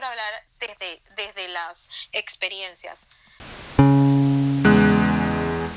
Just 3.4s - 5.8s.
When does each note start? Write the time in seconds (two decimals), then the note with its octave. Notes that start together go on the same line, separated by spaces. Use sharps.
3.79 C#3
4.64 E2 G#3 F#6